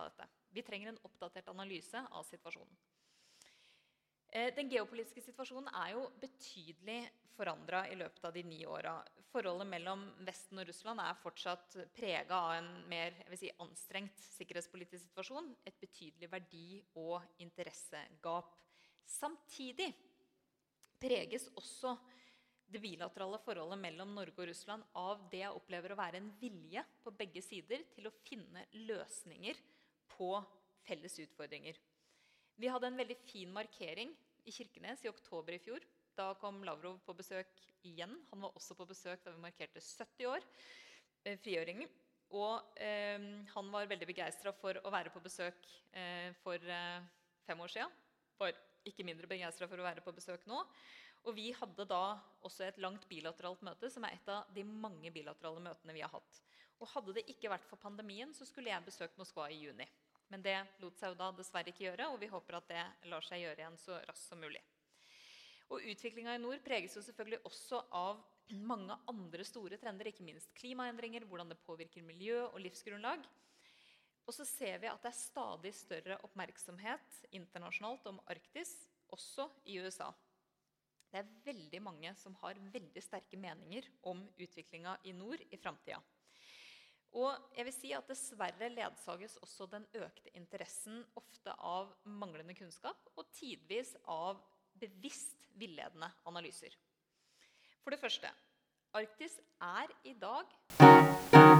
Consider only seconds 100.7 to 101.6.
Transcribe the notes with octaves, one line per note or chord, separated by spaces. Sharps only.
D#3 F#3 C#4 F#4 A#4
D#3 F#3 C#4 F#4 A#4